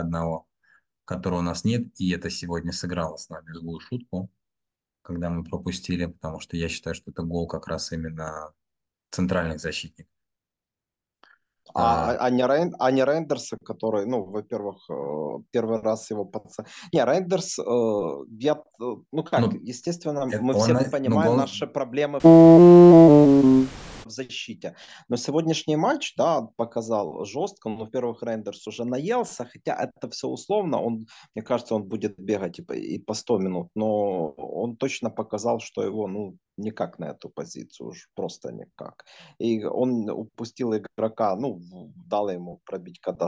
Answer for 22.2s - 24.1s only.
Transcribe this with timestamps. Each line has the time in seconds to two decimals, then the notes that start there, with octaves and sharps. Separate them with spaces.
22.24 E3
22.58 F3
22.92 E3
23.08 D3
23.25 C#3
23.43 C3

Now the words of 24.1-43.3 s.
в защите. Но сегодняшний матч, да, показал жестко. Ну, во-первых, Рейндерс уже наелся, хотя это все условно. Он, мне кажется, он будет бегать и по, и по 100 минут. Но он точно показал, что его, ну, никак на эту позицию, уж просто никак. И он упустил игрока, ну, дал ему пробить, когда